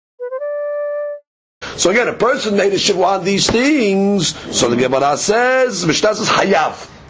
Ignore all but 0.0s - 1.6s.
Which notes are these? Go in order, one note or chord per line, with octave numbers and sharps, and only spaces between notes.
B4
C5
D5